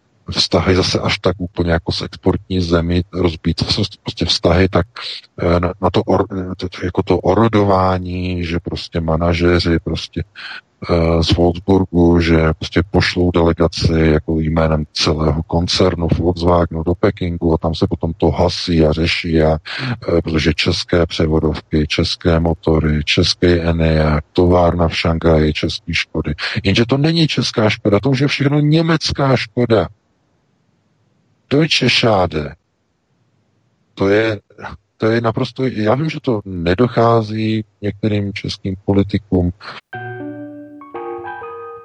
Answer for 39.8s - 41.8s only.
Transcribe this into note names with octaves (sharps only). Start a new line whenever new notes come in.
A#2 F#4 F#5 G6
D4
C#6
F4 A#4 G5 G#5 C#6 D#6
G5 G#5 B5 G6
A#4 D#6